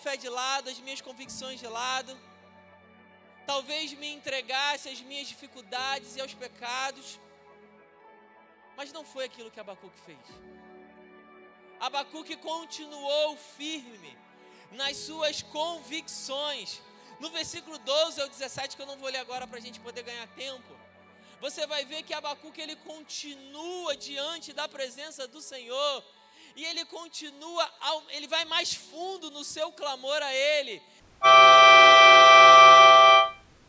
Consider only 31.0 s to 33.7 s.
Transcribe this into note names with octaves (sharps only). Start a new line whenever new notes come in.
E5 G5 D6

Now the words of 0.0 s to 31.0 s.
fé de lado, as minhas convicções de lado. Talvez me entregasse às minhas dificuldades e aos pecados. Mas não foi aquilo que Abacuque fez. Abacuque continuou firme nas suas convicções no versículo 12 ao 17, que eu não vou ler agora para a gente poder ganhar tempo, você vai ver que Abacuque ele continua diante da presença do Senhor, e ele continua, ele vai mais fundo no seu clamor a Ele,